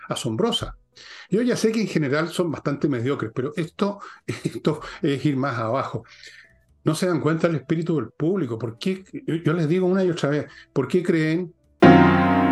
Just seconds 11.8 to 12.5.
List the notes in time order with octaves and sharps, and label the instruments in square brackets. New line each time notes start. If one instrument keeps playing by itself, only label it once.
[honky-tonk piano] F#2 D#3 F#3 C4 F4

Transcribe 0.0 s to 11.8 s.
asombrosa. Yo ya sé que en general son bastante mediocres, pero esto, esto es ir más abajo no se dan cuenta del espíritu del público. ¿Por qué? Yo les digo una y otra vez, ¿por qué creen